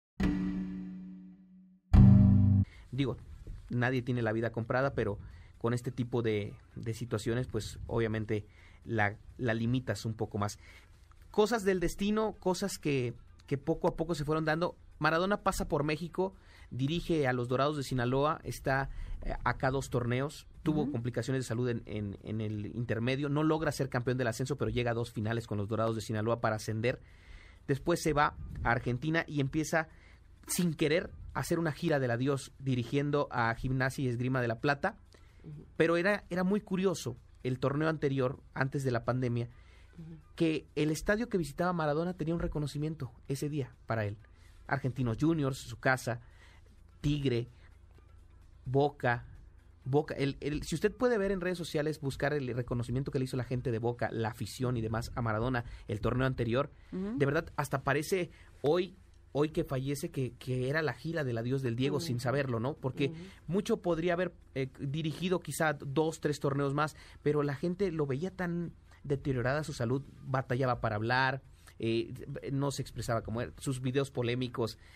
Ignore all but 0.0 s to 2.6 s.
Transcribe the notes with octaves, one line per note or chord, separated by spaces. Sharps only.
F#3 D4
G2 B2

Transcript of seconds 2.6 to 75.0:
Digo, nadie tiene la vida comprada, pero con este tipo de, de situaciones, pues obviamente la, la limitas un poco más cosas del destino, cosas que, que poco a poco se fueron dando. Maradona pasa por México, dirige a los Dorados de Sinaloa, está eh, acá dos torneos, tuvo complicaciones de salud en, en- en el intermedio, no logra ser campeón del ascenso, pero llega a dos finales con los Dorados de Sinaloa para ascender. Después se va a Argentina y empieza sin querer a hacer una gira del adiós dirigiendo a Gimnasia y Esgrima de la Plata. Pero era, era muy curioso el torneo anterior, antes de la pandemia, que el estadio que visitaba Maradona tenía un reconocimiento ese día para él. Argentinos Juniors, su casa, Tigre, Boca, Boca. El, el- si usted puede ver en redes sociales, buscar el reconocimiento que le hizo la gente de Boca, la afición y demás a Maradona el torneo anterior, de verdad hasta parece hoy hoy que fallece que, que era la gira del adiós del Diego sin saberlo, ¿no? Porque mucho podría haber eh, dirigido quizá dos, tres torneos más, pero la gente lo veía tan deteriorada su salud, batallaba para hablar, eh, no se expresaba como era. sus videos polémicos